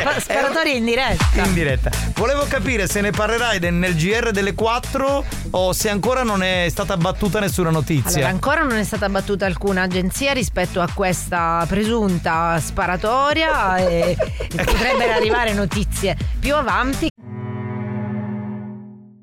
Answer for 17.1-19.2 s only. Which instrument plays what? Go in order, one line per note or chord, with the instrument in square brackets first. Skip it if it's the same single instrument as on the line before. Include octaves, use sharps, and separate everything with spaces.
[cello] G#2 B2